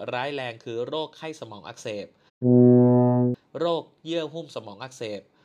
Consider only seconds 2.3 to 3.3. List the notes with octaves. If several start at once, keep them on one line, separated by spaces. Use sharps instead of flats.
B2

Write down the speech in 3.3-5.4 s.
โรคเยื่อหุ้มสมองอักเสบ